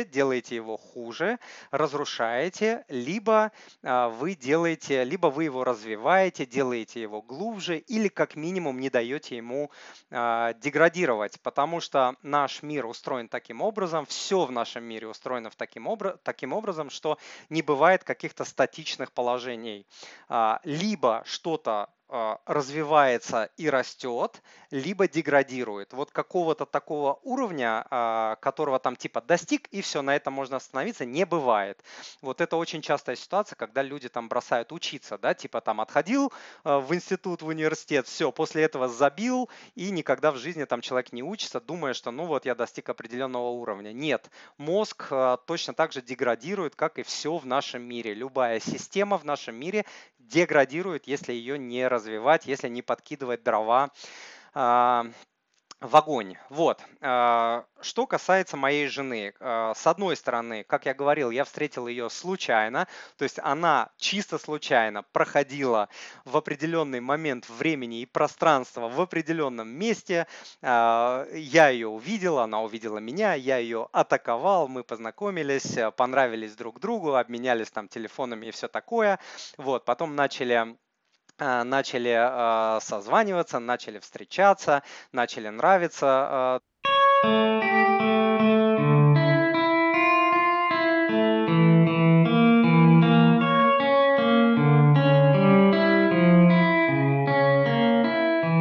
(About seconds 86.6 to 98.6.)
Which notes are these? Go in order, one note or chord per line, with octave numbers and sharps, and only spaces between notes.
C#5
A3
G4
A3
A3
D3
E4
E4
F4
F4
E4
A3
E3
E3
A#3
E3
A#3
C#5
C#4
A#3
D3
C#4
G3
E4
F3
E4
C#3
C#4
A#3
E4
E3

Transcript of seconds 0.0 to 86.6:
делаете его хуже, разрушаете, либо э, вы делаете, либо вы его развиваете, делаете его глубже или как минимум не даете ему э, деградировать, потому что наш мир устроен таким образом, все в нашем мире устроено в таким, обра- таким образом, что не бывает каких-то статичных положений. А, либо что-то а, развивается и растет, либо деградирует. Вот какого-то такого уровня, а, которого там типа достиг, и все, на этом можно остановиться, не бывает. Вот это очень частая ситуация, когда люди там бросают учиться, да, типа там отходил а, в институт, в университет, все, после этого забил, и никогда в жизни там человек не учится, думая, что ну вот я достиг определенного уровня. Нет, мозг точно так же деградирует, как и все в нашем мире. Любая система в нашем мире деградирует, если ее не развивать развивать, если не подкидывать дрова а, в огонь. Вот. А, что касается моей жены, а, с одной стороны, как я говорил, я встретил ее случайно, то есть она чисто случайно проходила в определенный момент времени и пространства в определенном месте. Я ее увидел, она увидела меня, я ее атаковал, мы познакомились, понравились друг другу, обменялись там телефонами и все такое. Вот, потом начали начали э, созваниваться, начали встречаться, начали нравиться